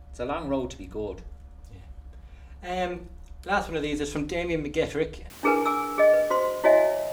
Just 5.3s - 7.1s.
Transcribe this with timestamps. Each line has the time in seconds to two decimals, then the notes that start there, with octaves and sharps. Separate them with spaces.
5.43 D4 E4 G#4 A#4 B4 G#5
5.65 G#5 D6 E6
5.98 G#4 D#5
6.13 B4
6.30 F#4 C5 C6
6.64 E4 F#4 C#5 D#5 E5 G#5